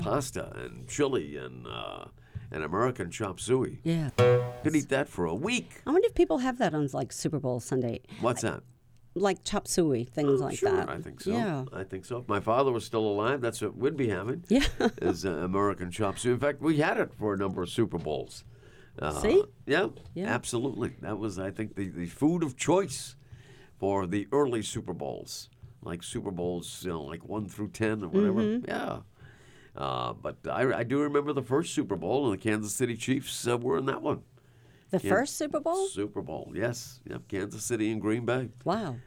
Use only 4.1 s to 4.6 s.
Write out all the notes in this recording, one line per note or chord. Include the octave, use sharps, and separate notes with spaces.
B2